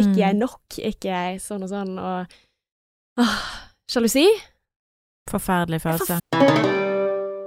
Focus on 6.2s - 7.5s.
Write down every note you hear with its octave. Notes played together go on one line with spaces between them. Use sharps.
E3
C#4
D#3
A3
G3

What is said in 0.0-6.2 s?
Ikke jeg nok. Ikke jeg sånn og sånn. Og ah, Sjalusi? Forferdelig følelse.